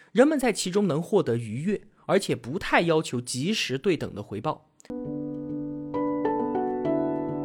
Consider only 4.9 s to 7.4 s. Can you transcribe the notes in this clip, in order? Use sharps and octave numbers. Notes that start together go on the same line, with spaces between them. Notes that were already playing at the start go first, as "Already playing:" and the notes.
Already playing: B3 D4
D3
D3
D4 B4 B5
A4 A5
B3
F#4 F#5
D3 E4 E5
D3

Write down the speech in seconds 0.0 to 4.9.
人们在其中能获得愉悦，而且不太要求及时对等的回报。